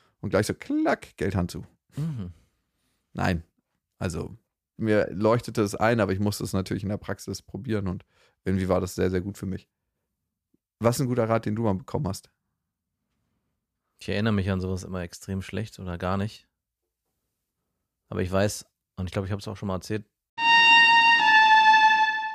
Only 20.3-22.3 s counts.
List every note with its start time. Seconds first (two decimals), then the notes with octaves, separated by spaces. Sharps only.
20.41 A#5
21.23 A5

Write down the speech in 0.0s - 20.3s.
Und gleich so, klack, Geldhand zu. Mhm. Nein. Also mir leuchtete es ein, aber ich musste es natürlich in der Praxis probieren und irgendwie war das sehr, sehr gut für mich. Was ein guter Rat, den du mal bekommen hast? Ich erinnere mich an sowas immer extrem schlecht oder gar nicht. Aber ich weiß, und ich glaube, ich habe es auch schon mal erzählt,